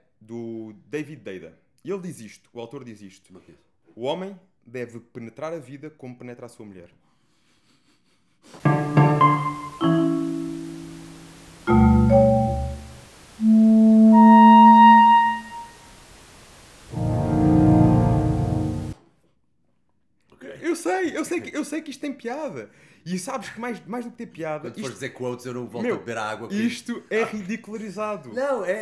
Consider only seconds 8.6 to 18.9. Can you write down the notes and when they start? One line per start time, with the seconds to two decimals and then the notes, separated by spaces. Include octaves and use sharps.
8.65 D3
8.97 D3
9.21 C6
9.81 E3 C#4 E4
11.67 D2 B2 G3 A3 F4
12.10 C#5 G5
13.39 A3
14.14 A#5
16.91 F#1 B1 A#2 D3 D#3 F3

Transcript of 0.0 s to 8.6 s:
Do David Deida. E ele diz isto, o autor diz isto. O homem deve penetrar a vida como penetra a sua mulher.